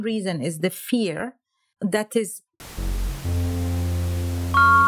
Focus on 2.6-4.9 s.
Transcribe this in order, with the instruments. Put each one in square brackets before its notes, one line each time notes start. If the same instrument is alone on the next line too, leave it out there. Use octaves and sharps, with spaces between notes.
[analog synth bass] F#1
F2
[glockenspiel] C#6 F6